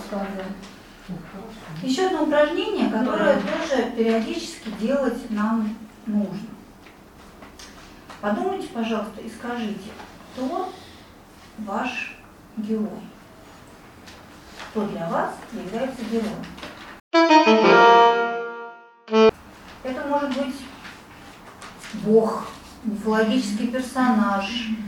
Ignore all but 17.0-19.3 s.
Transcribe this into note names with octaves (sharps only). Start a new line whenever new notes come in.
E4
D#4
A3
F3 G3 A#3
A3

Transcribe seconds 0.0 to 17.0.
сказать. Еще одно упражнение, которое тоже периодически делать нам нужно. Подумайте, пожалуйста, и скажите, кто ваш герой? Кто для вас является героем?